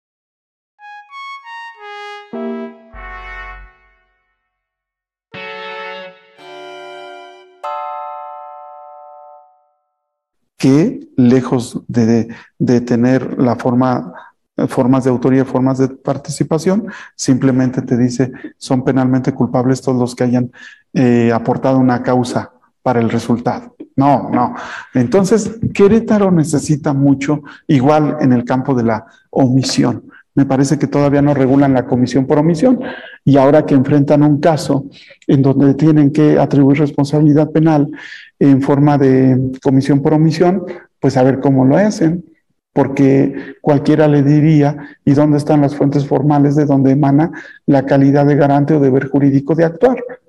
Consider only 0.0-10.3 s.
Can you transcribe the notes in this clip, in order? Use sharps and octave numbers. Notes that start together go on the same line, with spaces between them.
G#5
C#6
A#5
G#4
A#3 E4 G4 E5
F#1 A3 C4 F#4
F#3 A4
D3 F#4 F5 G5 B5
D5 F#5 A5 C6 D#6 E6